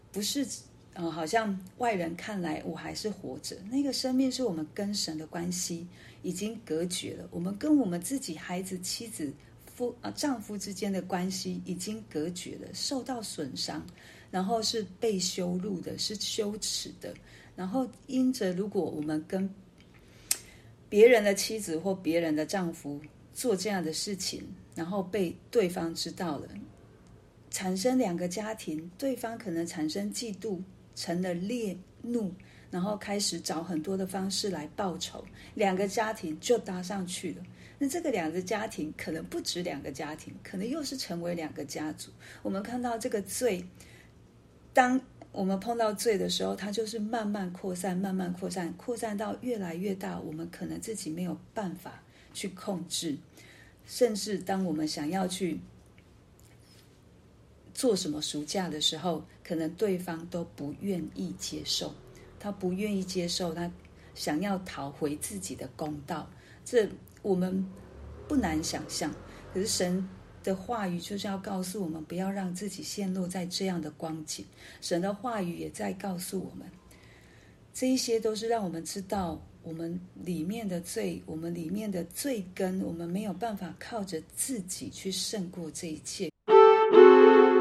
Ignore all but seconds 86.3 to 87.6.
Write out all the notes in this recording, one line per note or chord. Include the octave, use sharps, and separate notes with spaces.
G4 A4
C4 F#4 G#4 A4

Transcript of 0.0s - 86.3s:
不是。嗯，好像外人看来我还是活着。那个生命是我们跟神的关系已经隔绝了，我们跟我们自己孩子、妻子、夫啊丈夫之间的关系已经隔绝了，受到损伤，然后是被羞辱的，是羞耻的。然后因着如果我们跟别人的妻子或别人的丈夫做这样的事情，然后被对方知道了，产生两个家庭，对方可能产生嫉妒。成了烈怒，然后开始找很多的方式来报仇，两个家庭就搭上去了。那这个两个家庭可能不止两个家庭，可能又是成为两个家族。我们看到这个罪，当我们碰到罪的时候，它就是慢慢扩散，慢慢扩散，扩散到越来越大。我们可能自己没有办法去控制，甚至当我们想要去。做什么赎价的时候，可能对方都不愿意接受，他不愿意接受，他想要讨回自己的公道，这我们不难想象。可是神的话语就是要告诉我们，不要让自己陷落在这样的光景。神的话语也在告诉我们，这一些都是让我们知道我们里面的罪，我们里面的罪根，我们没有办法靠着自己去胜过这一切。